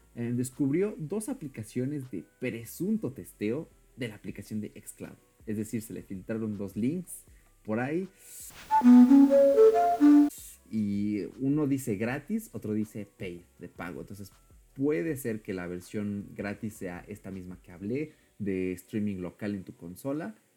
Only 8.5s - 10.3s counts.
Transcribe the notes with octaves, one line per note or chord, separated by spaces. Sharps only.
A5
B3
C#4
C#5
A4
F5
D4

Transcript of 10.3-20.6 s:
y uno dice gratis, otro dice pay, de pago. Entonces puede ser que la versión gratis sea esta misma que hablé de streaming local en tu consola